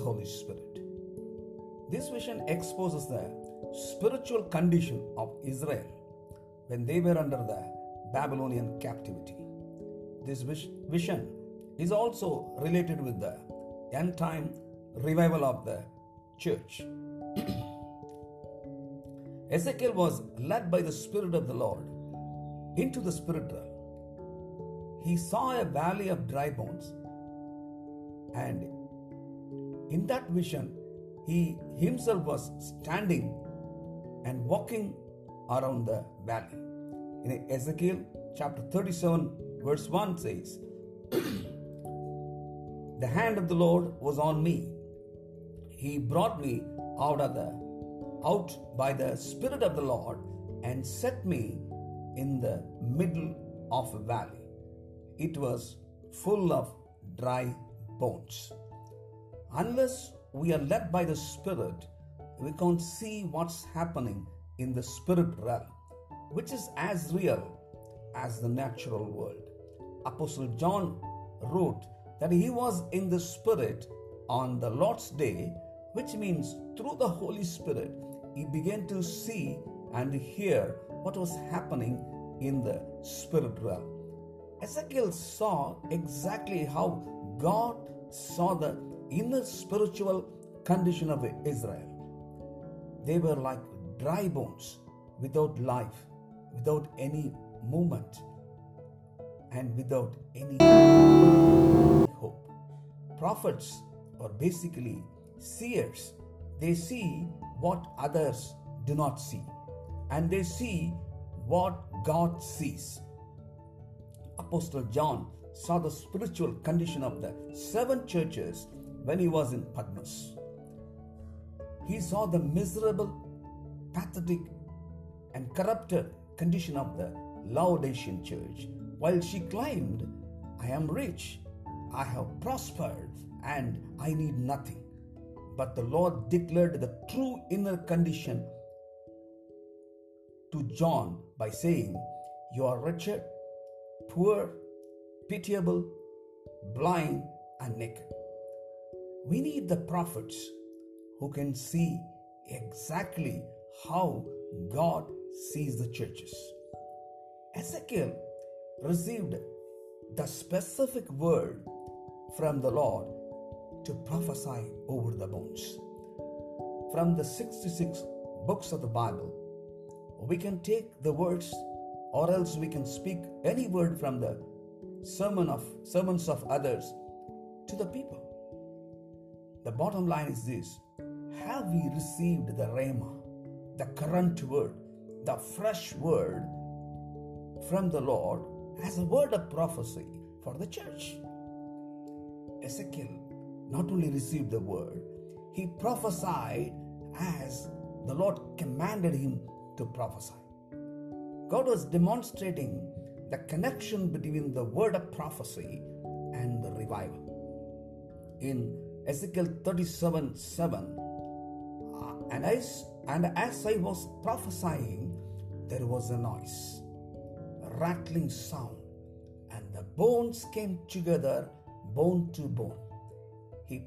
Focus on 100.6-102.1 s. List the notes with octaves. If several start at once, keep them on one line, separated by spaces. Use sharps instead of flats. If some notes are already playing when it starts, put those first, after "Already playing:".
Already playing: D2 D3 F#3 A3 E4
A3
D2
F3
F1
D#2